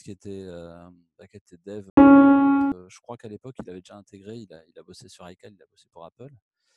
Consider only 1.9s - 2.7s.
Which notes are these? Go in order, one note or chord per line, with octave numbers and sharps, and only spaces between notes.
C#4